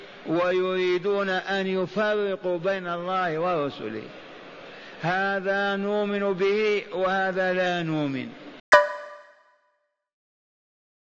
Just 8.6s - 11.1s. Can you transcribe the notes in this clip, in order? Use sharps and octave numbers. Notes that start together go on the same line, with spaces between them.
D5 B5 D6 F#6 G#6 A#6